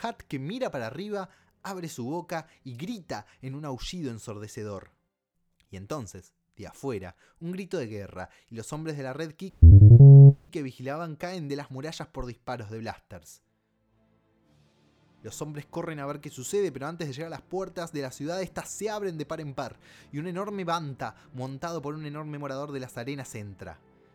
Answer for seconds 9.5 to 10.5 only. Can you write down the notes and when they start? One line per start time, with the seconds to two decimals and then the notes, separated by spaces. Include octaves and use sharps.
9.62 E2
9.72 G2
9.81 G#2
9.90 A#2
9.99 C#3